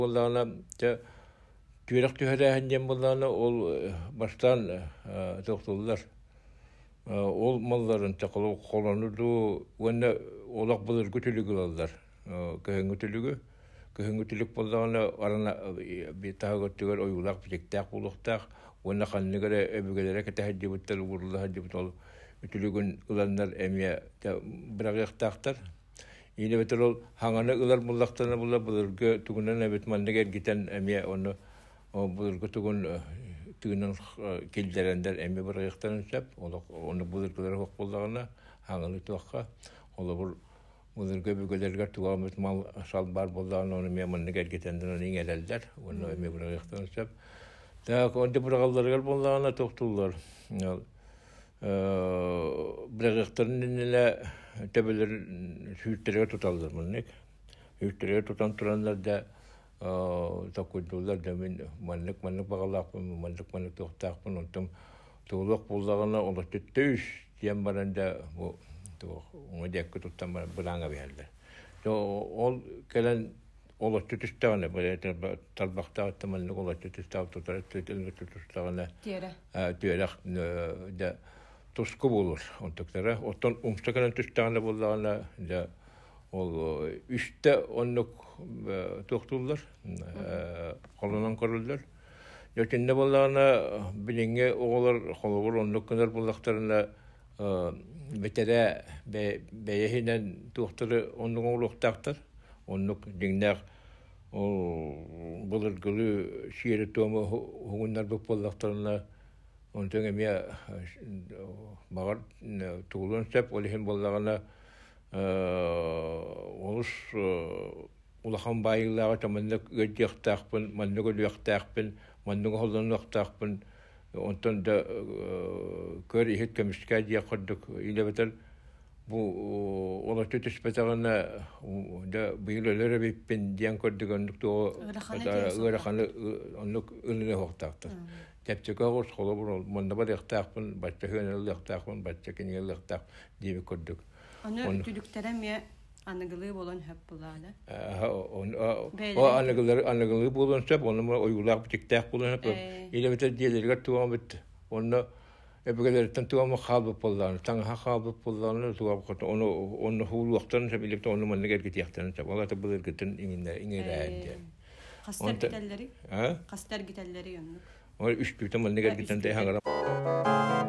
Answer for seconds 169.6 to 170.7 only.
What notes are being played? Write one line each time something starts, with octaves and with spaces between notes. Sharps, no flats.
D2 G#3 B5
C#3 G#4 B4
E3 B3
A2 C#3 G#4 C5 F5 C6
E3 B3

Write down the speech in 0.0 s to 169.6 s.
боллагана жа түөрек түһэрээхэн диэн боллагана ол бастан токтуллар ол малларын тақылу қолануду уонна олақ былыр күтүлүгү алдар көһөңгү түлүгү көһүнгүтүлүк боллагана арана битаагөттүгөр оюлак билектаак булуктаак уонна ханныгара эбүгелере кетэхэддибыттар уурулаһаддибыт ол үтүлүгүн ыланнар эмия бирагыяктаактар ине бетер ол хаңаны ылар буллактана була эмия ону килдерендер эми бирагыяктан сөп ону Мулырга бүгөлерге тугамыз мал сал бар болдан оны мен мынны келгетенден оны иңелелдер. Оны эме бурагыктан сөп. Так, онда бурагалларга боллагана токтулар. Бурагыктарын неле төбөлөр сүйүттерге туталдар мыннык. Сүйүттерге тутан турандар да такуйдулар да мен маннык маннык багалаакпын, маннык маннык токтаакпын, онтом туулук боллагана олар төттөйүш диэн баранда бу таманны олар түтістағы тұтар, түтіліңі түтістағаны түйерек да туску болыр. Онтықтары, оттан умстакынан түстағаны болағаны да ол үшті оннық тоқтулар, қолынан көрілдер. Бетере бэйэһинэн туохтары оннук оңлуктаактар оннук диңнээх ол былыргылы сиэри туома хугуннар бып боллактарына онтон эмиэ багар туулун сеп олихин боллагана олус улахан байыллаага таманнык ыдьяхтаахпын маннук үлүяхтаахпын маннук холлонуахтаахпын онтон да көр ихет көмүскә дия илебетер бу ола төтөс бетагана да быйлылары биппен диан көрдүк ондук ыраханы ондук ылыны хоктакты тепчека гос холо бу монда бар яктакпын хөнел яктакпын кенел яктак диби көрдүк Түлүктере ме аныгылы болон хөп булады. О аныгылы аныгылы болон сөп, оны ойгулак битектак болон хөп. Иле бит диелерге туган бит. Оны эбегелерден туама халбы болланы таңха халбы болланы туа кото оны оны манна герге тияктан чап алата былыр гитен иңинне иңирәнде Хастар Онта- гитәлләри. а Хастар гитәлләри янны. ол үстүтә манна Ә, герге тенде үстүтә. хаңара